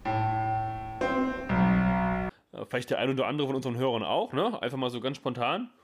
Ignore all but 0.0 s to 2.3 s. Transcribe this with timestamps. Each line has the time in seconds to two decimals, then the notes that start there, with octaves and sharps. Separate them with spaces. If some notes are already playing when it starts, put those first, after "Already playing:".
0.05 A2
1.01 C4
1.49 B1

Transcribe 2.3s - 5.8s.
Äh, Vielleicht der ein oder andere von unseren Hörern auch, ne? Einfach mal so ganz spontan.